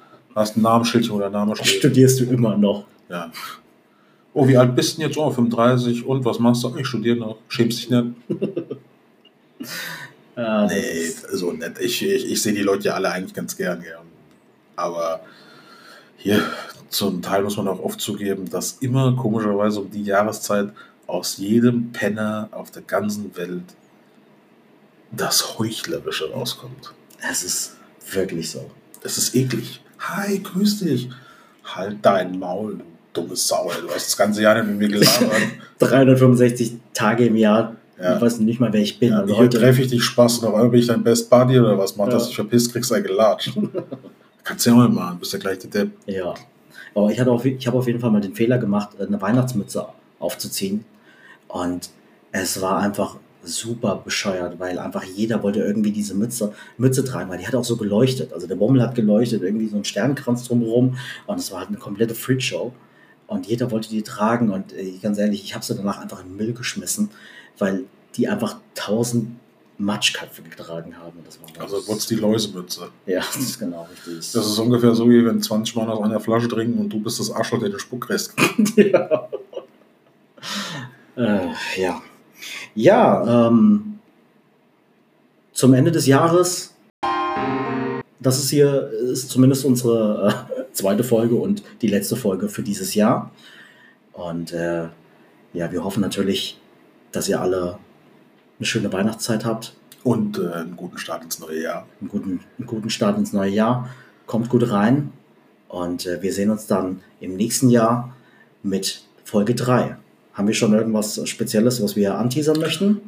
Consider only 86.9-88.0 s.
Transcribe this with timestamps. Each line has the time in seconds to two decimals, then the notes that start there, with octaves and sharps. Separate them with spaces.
87.03 D#4 F4 G5 A#5 C6
87.36 C#2 C3
87.65 C3 A#3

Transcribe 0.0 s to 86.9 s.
Hast ein Namensschildchen oder Namensschild? Studierst du immer noch? Ja. Oh, wie alt bist du denn jetzt? Oh, 35. Und was machst du? Ich studiere noch. Schämst dich nicht? Das Nee, so nett. Ich, ich, ich sehe die Leute ja alle eigentlich ganz gern. Ja. Aber hier zum Teil muss man auch oft zugeben, dass immer komischerweise um die Jahreszeit aus jedem Penner auf der ganzen Welt das Heuchlerische rauskommt. Es ist wirklich so. Es ist eklig. Hi, grüß dich. Halt dein Maul, du dumme Sau. Du hast das ganze Jahr nicht mit mir gelabert. 365 Tage im Jahr. Ja. Ich weiß nicht mal, wer ich bin. Ja, hier heute, treffe ich dich Spaß und auf einmal bin ich dein Best Buddy oder was? Macht Ja. das dich verpisst, kriegst du ein gelatscht. Kannst du ja mal machen, bist ja gleich der Depp. Ja. Aber ich, hatte auf, ich habe auf jeden Fall mal den Fehler gemacht, eine Weihnachtsmütze aufzuziehen. Und es war einfach super bescheuert, weil einfach jeder wollte irgendwie diese Mütze, Mütze tragen, weil die hat auch so geleuchtet. Also der Bommel hat geleuchtet, irgendwie so ein Sternkranz drumherum. Und es war halt eine komplette Freakshow. Und jeder wollte die tragen. Und äh, ganz ehrlich, ich habe sie danach einfach in den Müll geschmissen, weil die einfach tausend Matschköpfe getragen haben. Das war Also wurd's die Läusemütze. Ja, das ist genau richtig. Das ist ungefähr so, wie wenn 20 Mann aus einer Flasche trinken und du bist das Arschloch, der den Spuckrest kriegt. ja. Äh, ja. Ja, ähm, zum Ende des Jahres,